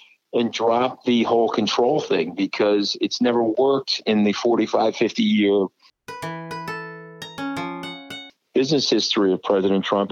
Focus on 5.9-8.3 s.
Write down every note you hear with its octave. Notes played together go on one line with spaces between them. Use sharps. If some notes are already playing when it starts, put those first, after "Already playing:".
B4
E3
B4
A4
A#5
C#4
F3
F#5
F#5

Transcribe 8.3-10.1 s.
business history of President Trump.